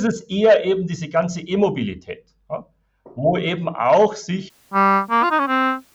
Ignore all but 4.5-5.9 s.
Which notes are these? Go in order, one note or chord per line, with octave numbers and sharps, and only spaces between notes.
G3
A#3
F4
D#4
C#4
C4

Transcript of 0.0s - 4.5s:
es eher eben diese ganze E-Mobilität, wo eben auch sich